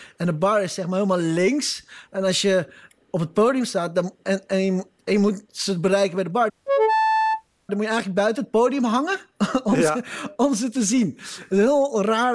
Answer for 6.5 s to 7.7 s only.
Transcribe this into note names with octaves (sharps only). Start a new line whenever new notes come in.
C#5
A4
A5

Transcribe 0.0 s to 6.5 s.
En de bar is zeg maar helemaal links. En als je op het podium staat dan, en, en, je, mo- en je moet ze bereiken bij de bar...